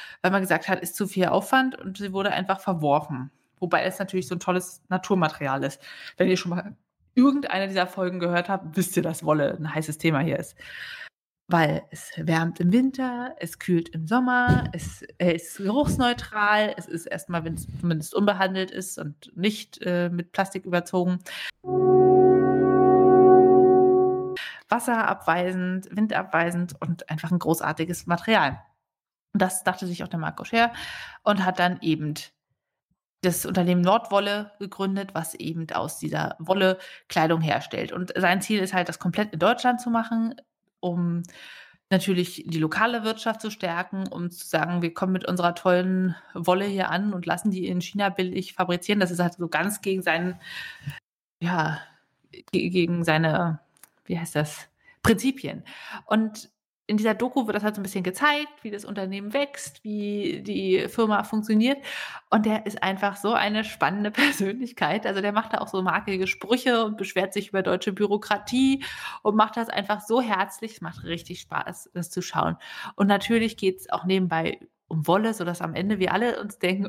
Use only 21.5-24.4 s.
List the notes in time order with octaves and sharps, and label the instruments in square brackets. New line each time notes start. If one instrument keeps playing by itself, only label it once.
[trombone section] D#2 C#3 F#4